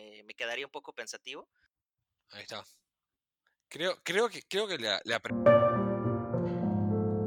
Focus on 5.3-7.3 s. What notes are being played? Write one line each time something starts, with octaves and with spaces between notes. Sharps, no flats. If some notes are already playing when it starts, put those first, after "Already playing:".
Already playing: A#2 G3 C4
A#2 D5
G3
A#2
F3
G#2
A3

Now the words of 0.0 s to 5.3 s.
me quedaría un poco pensativo. Ahí está. Creo, creo que, creo que la,